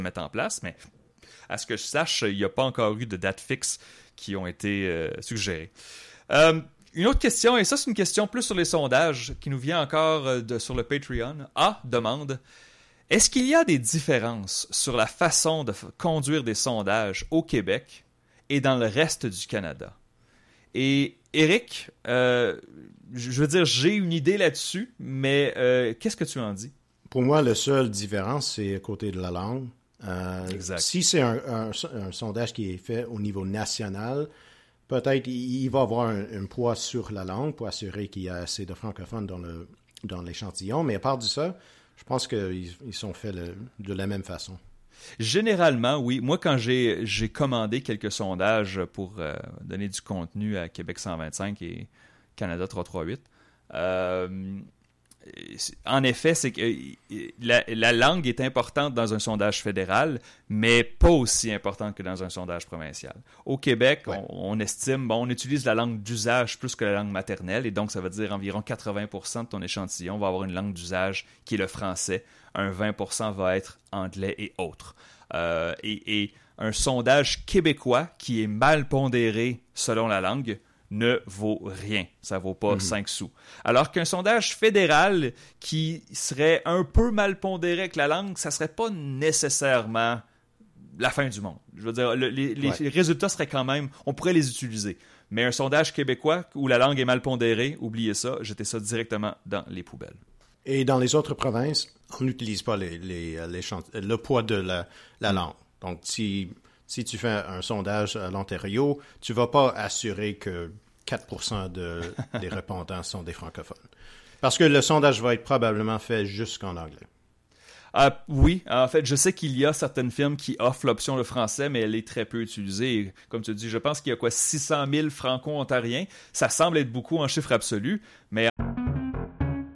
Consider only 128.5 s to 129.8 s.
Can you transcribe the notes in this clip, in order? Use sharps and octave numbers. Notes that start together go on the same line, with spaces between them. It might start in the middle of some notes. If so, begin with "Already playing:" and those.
F1 A#3
B3
D#2 C#3
C4
E1
D#2 C#3 C#4